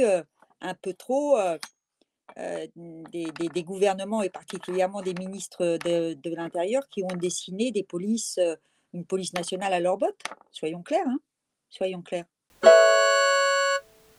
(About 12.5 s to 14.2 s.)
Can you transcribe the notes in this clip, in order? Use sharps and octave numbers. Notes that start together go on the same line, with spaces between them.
A4 B4 C#5 E5 F#6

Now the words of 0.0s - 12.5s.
euh, un peu trop euh, des, gouvernements et particulièrement des ministres de, l'Intérieur qui ont dessiné des polices, une police nationale à leur botte. Soyons clairs, hein soyons clairs.